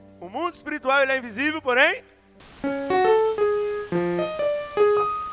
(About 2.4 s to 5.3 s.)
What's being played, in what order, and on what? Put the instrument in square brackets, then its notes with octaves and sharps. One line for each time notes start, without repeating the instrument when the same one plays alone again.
[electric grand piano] C#4
F#4
A4
G#4
F3
D#5
D5
G#4
D#6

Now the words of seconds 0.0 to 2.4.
O mundo espiritual ele é invisível, porém